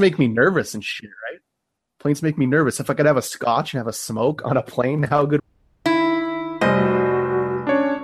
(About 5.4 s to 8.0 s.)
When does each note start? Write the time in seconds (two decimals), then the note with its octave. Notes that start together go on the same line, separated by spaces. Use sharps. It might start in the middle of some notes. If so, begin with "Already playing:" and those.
5.86 D#3 E4
6.61 F1 G3 C5 D#5
6.76 F#4
7.67 C#4 D4 C#5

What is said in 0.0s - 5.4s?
make me nervous and shit, right? Planes make me nervous. If I could have a scotch and have a smoke on a plane, how good